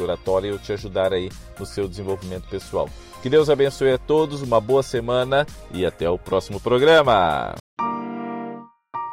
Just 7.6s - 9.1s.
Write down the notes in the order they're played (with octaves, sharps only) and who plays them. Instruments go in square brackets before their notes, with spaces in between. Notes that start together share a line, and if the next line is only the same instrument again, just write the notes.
[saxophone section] D3 G3 A#3 E4 [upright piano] A#5 D6
[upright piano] A#5 D6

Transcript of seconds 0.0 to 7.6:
oratória e eu te ajudar aí no seu desenvolvimento pessoal. Que Deus abençoe a todos, uma boa semana e até o próximo programa.